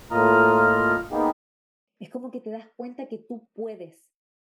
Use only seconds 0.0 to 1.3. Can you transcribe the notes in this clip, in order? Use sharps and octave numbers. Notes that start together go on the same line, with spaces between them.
A2 A#3 F4 D#5 A#5 F6
A#3 B3 D#4 G4 G#4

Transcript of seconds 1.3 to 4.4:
Es como que te das cuenta que tú puedes,